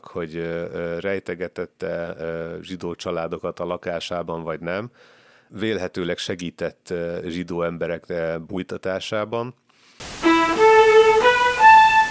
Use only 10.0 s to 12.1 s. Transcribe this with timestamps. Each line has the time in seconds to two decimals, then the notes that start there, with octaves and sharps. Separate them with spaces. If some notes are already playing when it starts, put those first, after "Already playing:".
10.24 E4
10.57 A4
11.22 B4
11.62 A5